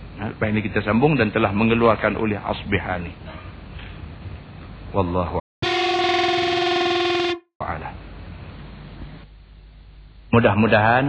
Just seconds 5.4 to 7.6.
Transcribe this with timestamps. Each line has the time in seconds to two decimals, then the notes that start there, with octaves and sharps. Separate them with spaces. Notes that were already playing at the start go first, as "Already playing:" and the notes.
5.63 F4 F#4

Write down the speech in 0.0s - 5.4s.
Lepas ini kita sambung dan telah mengeluarkan oleh Asbihani. Wallahu